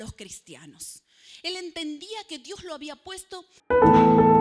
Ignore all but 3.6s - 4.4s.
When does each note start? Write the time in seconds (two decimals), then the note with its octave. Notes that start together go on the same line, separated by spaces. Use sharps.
3.70 B4
3.81 A2 E3 B3 A4
4.18 A4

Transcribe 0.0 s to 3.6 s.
los cristianos. Él entendía que Dios lo había puesto